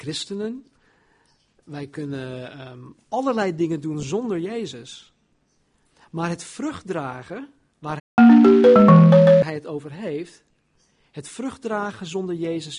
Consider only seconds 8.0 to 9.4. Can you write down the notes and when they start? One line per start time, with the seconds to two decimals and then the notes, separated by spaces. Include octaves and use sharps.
8.18 A#3
8.29 D4
8.45 G4
8.64 B4
8.76 G#3
8.88 E3
9.12 C#5
9.27 C#5